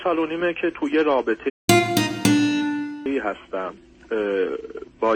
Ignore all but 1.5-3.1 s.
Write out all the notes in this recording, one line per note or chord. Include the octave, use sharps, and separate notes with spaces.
F4
D#4
D4